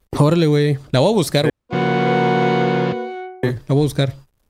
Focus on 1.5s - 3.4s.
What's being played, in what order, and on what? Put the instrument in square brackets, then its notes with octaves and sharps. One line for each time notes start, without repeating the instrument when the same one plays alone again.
[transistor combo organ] C#3 F3 [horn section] A#3 B4 [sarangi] F#4